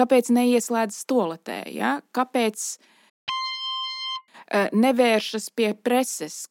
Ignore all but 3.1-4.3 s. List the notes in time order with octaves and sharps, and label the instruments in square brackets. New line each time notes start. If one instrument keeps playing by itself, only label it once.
[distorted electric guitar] C6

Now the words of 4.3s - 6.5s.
nevēršas pie preses?